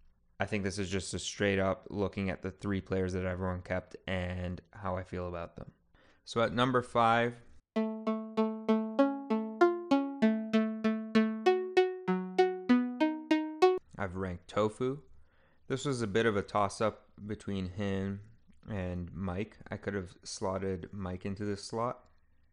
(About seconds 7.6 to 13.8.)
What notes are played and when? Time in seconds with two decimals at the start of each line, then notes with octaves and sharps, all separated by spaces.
7.76 A3
8.07 A3
8.37 A3
8.69 A3
8.99 C#4
9.30 A3
9.61 F4
9.91 C#4
10.22 A3
10.53 A3
10.84 A3
11.15 A3
11.46 F#4
11.77 F#4
12.08 F#3
12.38 F#4
12.69 B3
13.00 D#4
13.31 D#4
13.62 F#4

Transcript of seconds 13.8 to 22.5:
I've ranked Tofu. This was a bit of a toss up between him and Mike. I could have slotted Mike into this slot.